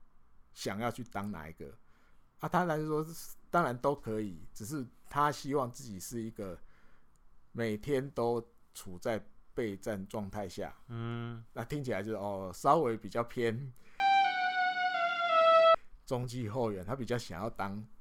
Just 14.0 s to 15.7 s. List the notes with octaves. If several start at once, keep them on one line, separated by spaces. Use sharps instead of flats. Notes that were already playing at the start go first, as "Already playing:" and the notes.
Already playing: G5
F#5
F5
E5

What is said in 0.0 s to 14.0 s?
想要去当哪一个？”啊，他来说当然都可以，只是他希望自己是一个。每天都处在备战状态下，嗯，那听起来就是哦，稍微比较偏